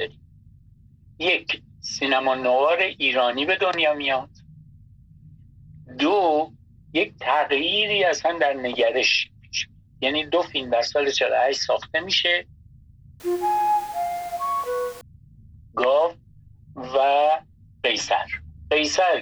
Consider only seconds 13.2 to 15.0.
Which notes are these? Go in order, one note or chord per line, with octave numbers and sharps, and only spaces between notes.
F4
G#5
F5
C#6
B4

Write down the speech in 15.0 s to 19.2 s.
گاو و قیصر. قیصر